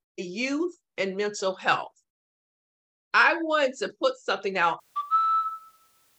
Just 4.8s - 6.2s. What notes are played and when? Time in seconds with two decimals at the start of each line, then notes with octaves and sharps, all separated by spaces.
4.95 D6
5.10 E6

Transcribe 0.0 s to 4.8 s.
youth and mental health. I wanted to put something out.